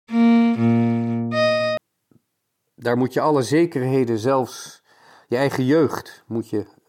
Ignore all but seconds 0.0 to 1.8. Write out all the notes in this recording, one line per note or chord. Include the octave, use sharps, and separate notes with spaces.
A#3
A#2
D#5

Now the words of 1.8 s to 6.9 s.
Daar moet je alle zekerheden, zelfs Je eigen jeugd moet je